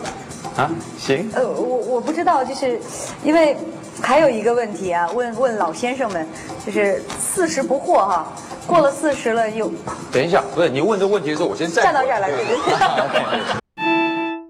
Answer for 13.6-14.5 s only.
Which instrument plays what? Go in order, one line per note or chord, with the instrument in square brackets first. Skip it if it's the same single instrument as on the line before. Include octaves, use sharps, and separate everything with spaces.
[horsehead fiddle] E4 A5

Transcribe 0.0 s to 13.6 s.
啊，行，呃，我我不知道，就是因为还有一个问题啊，问问老先生们，就是四十不惑哈，过了四十了又等一下，不是你问这问题的时候，我先站到这儿来，对对对